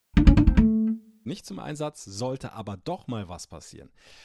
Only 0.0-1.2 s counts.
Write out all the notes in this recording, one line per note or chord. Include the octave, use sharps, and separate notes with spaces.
D4
C#4
D4
C4
A3